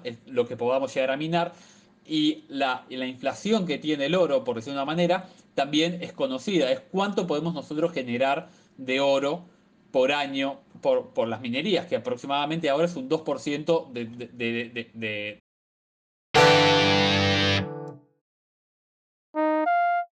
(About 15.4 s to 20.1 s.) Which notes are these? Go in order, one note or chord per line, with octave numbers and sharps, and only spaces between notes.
G2 D3 E3 G4
D#4
F5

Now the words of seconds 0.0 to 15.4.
es lo que podamos llegar a minar, y la, inflación que tiene el oro, por decirlo de una manera, también es conocida, es cuánto podemos nosotros generar de oro por año por, las minerías, que aproximadamente ahora es un 2% de,